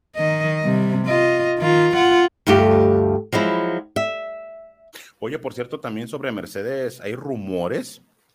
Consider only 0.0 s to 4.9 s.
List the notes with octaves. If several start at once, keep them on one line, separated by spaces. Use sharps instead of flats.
D#3 D#5
C3 G3
F4 D#5
D#3 F4
F4 F#5
D2 G2 A3 F4 G4
F3 F#3 G#3 E4
E5